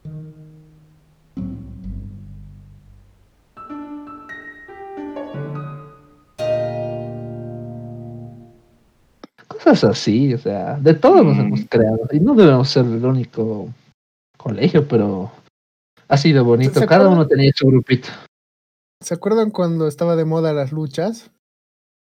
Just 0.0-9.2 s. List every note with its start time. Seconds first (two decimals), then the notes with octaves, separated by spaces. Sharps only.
0.05 D#3
1.37 C2 A2 F#3 C4
1.84 G1
3.57 E6
3.70 D4
4.07 E6
4.29 A#6
4.68 G4
4.97 D4
5.16 C#5
5.34 D3
5.55 D#6
6.38 D2 A#2 F4 G4 D#5 F5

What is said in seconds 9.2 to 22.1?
cosas así, o sea, de todo nos Mm. hemos creado. Y no debemos ser el único colegio, pero ha sido bonito. ¿Se Cada uno tenía su grupito. ¿Se acuerdan cuando estaba de moda las luchas?